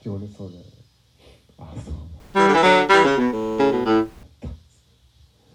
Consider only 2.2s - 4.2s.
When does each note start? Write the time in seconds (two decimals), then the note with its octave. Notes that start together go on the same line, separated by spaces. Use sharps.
2.35 E3 G3
2.46 D3
2.54 E3
2.62 D3 F#3
2.90 E3 G3
3.04 C#3
3.17 B2
3.31 A2
3.60 C#3
3.73 B2
3.86 A2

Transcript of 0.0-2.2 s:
情熱そうだよねあそうだっ